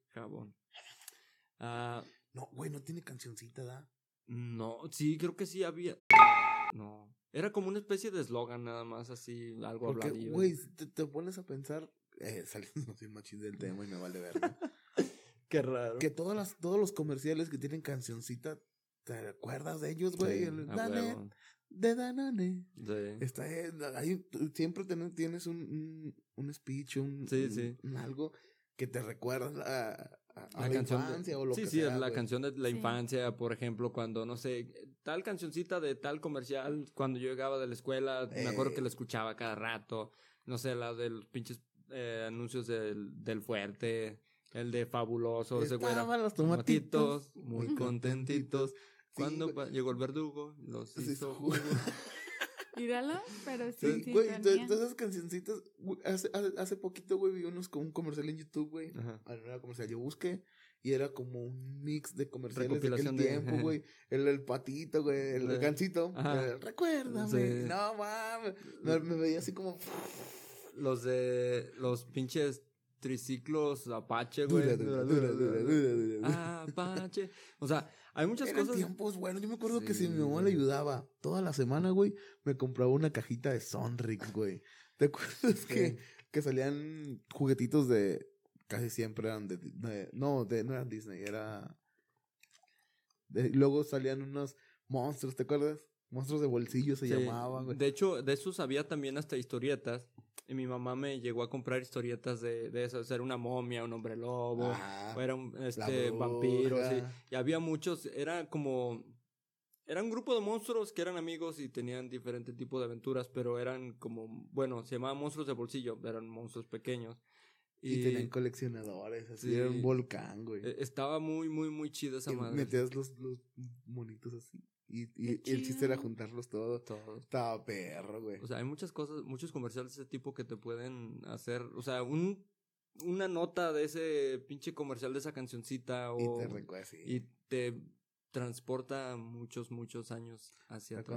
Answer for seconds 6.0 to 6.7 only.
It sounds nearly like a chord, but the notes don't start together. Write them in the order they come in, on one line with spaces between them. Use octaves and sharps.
C#7 A5 C7 D#6 G#5